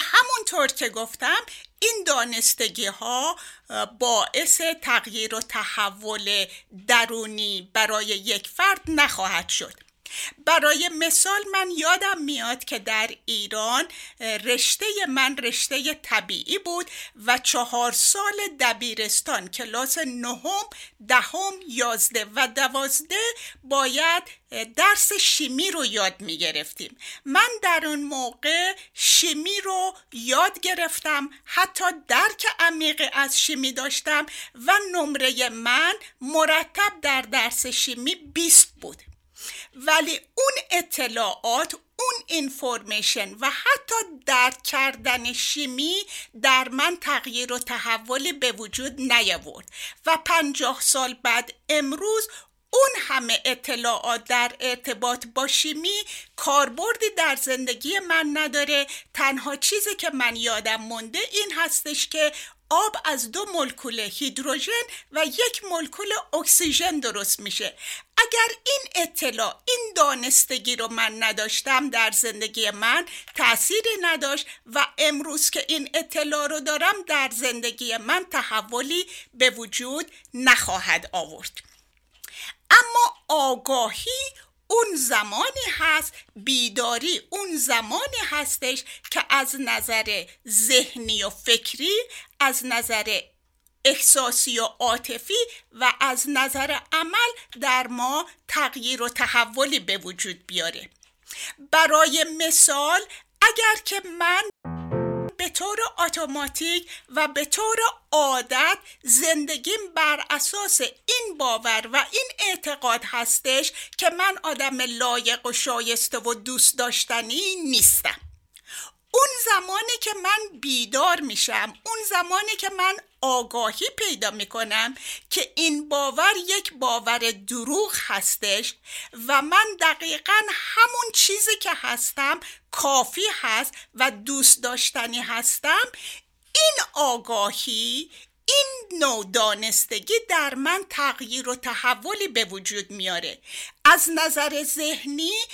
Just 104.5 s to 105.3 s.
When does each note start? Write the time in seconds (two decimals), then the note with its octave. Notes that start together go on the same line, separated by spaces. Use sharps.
104.65 E2
104.91 C3 F3 A3